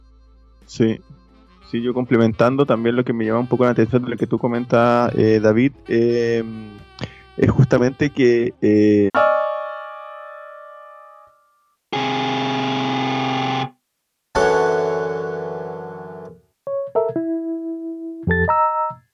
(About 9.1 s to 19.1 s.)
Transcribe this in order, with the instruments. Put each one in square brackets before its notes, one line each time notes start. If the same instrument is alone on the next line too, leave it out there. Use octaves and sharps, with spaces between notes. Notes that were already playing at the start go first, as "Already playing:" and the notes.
[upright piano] D5 D#5 G#5 C#6 E6 F6
[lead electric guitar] C3 G#4
[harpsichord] F#2 D3 E3 C#5 F#5 A5
[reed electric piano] C#5
A4 A#4 E5
E4
F2 G4 A4 A6
D#5 A#5 E6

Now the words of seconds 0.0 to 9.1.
sí, sí, yo complementando también lo que me llama un poco la atención de lo que tú comentas, eh, David, eh, es justamente que